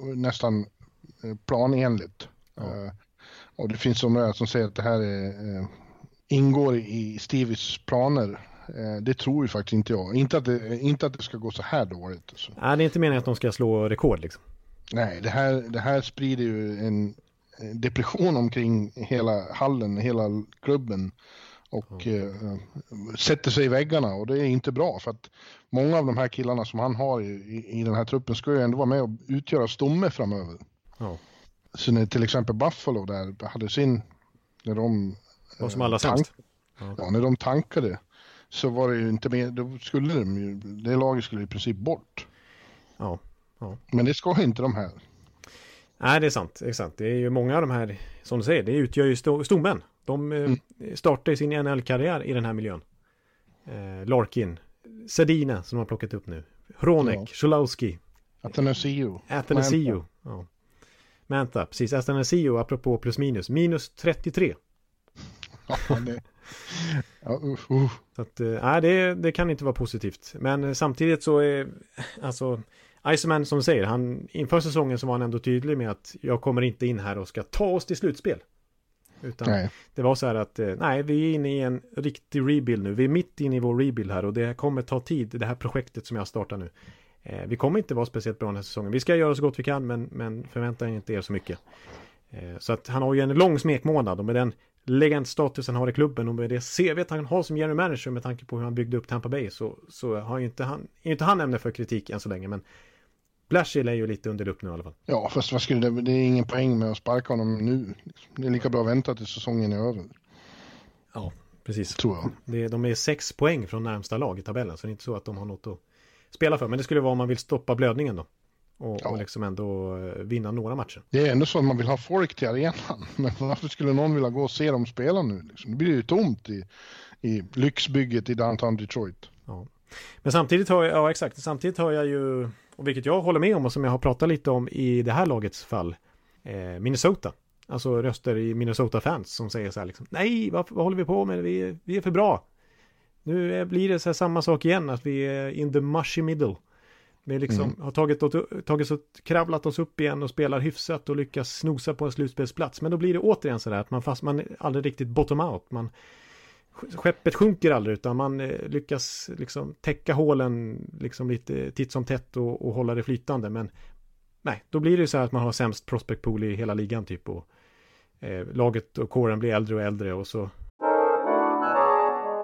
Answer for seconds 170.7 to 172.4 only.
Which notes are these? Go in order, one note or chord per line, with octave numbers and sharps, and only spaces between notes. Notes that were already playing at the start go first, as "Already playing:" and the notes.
C#4 D#4 A4 A#4 C5
A3 D4 E4 F#4 D5 F#5
B2 G#5 E6 F#6
B3 G#4 C#5 D5 A5 A#5
G#3